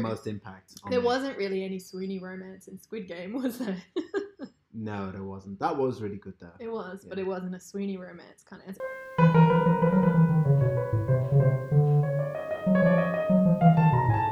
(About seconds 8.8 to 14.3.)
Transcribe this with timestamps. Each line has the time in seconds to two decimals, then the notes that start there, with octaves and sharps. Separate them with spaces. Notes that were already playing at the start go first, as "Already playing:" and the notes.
Already playing: C5
9.18 E3 B4
9.34 E3 A#4
9.50 F3 B4
9.66 F3 A#4
9.82 F3 B4
9.92 F#3 A#4
10.03 F3 B4
10.14 E3
10.29 D#3
10.45 C#3 C#5
10.61 B2 C#5
10.77 B4
10.93 A2
11.08 C3 C5
11.24 C#5
11.32 C#3
11.40 C3 C5
11.71 D3
12.03 C#5
12.19 D5
12.35 D#5
12.51 D#5
12.66 F#3
12.75 C#5
12.82 F3 D5
12.98 D#5
13.14 D#5
13.29 F#3
13.45 F3
13.61 E3 F5
13.77 D#3 A5
13.92 B2 A#5
14.08 A2 G#5
14.14 A5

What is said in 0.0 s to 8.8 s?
the most impact. On There me. wasn't really any swoony romance in Squid Game, was there? No, there wasn't. That was really good though. it was, but it wasn't a swoony romance kind of answer.